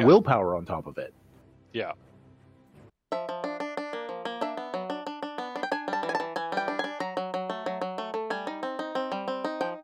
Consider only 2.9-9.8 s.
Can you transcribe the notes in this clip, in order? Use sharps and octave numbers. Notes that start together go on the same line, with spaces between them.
F3 E5
F3
D4
D4
D4
A#3
F3
A#3
D4 E5
B3
F#3
D4
D4
D4
B3
D4
G5
D4 G#5
G3
A5
E3
G#5
A5
E3
E3 G#5
G3 G5
D4
D4 G#5
F#3 A#5
F#3
F#3
A3
F#3
F#3
A3
A3
G3 G#5
D#4
C4
D#4
C4
G3
C4
D#4
F3 G5